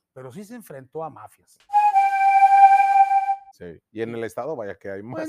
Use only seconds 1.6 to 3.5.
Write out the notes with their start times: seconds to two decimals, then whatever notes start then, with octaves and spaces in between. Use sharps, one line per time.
1.72 G#5
1.93 G5